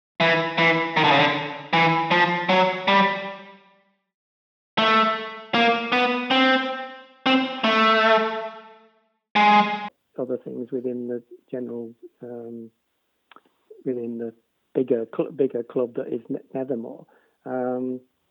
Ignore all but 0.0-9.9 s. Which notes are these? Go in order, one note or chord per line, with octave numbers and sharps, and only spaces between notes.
E3
E3
D#3
D3
C#3
D3
E3
F3
F#3
G3
A3
A#3
B3
C4
C4
A3
G#3